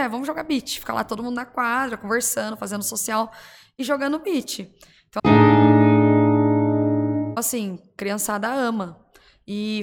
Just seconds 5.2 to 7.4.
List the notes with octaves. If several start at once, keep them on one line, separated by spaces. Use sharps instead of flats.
A2 D4 D#4 G#4